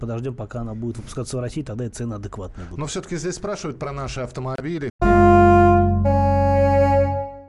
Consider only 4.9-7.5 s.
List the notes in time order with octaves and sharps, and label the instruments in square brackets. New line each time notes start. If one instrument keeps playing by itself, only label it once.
[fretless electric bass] F#1 G#3 [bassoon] F4
[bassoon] C#4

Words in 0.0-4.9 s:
Подождем, пока она будет выпускаться в России, тогда и цены адекватные будут. Но все-таки здесь спрашивают про наши автомобили.